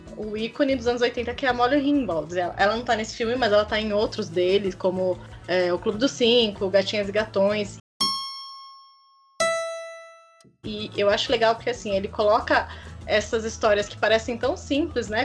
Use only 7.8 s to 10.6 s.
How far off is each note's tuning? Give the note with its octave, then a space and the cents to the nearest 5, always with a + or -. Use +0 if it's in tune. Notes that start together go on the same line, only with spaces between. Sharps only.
C#6 -40
E5 +5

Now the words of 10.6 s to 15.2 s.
E eu acho legal porque, assim, ele coloca essas histórias que parecem tão simples, né?